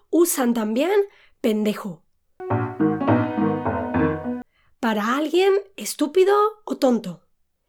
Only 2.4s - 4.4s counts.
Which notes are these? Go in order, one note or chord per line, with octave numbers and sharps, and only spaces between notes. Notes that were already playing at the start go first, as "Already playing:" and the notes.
Already playing: F#4
A#1
G#2 D#3
C#4
A#1 B3 D#4
G#2 D#3
F1
F2 D#3
B3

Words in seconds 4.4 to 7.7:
Para alguien estúpido o tonto.